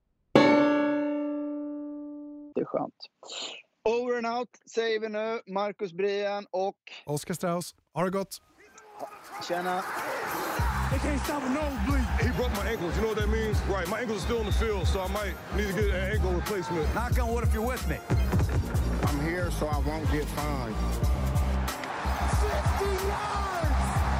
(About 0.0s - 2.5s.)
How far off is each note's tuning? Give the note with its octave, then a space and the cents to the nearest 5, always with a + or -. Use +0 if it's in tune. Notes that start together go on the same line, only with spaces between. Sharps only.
D4 +0 A4 +45 C#5 +5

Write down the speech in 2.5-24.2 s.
Det är skönt. Over and out säger vi nu. Marcus Brien och... Oskar Strauss. Ha det gott! Tjena! They can't stop a nosebleed. He broke my ankles. You know what that means? Right. My ankles are still in the field, so I might need to get an ankle replacement. Knock on wood if you're with me. I'm here so I won't get fined.